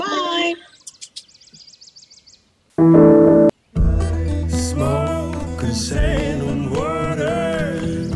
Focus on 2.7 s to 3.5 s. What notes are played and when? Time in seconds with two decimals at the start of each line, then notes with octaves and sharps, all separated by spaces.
2.78 E3
2.94 A3 D4
3.10 E3
3.26 A3 D4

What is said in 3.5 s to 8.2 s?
And sand and water.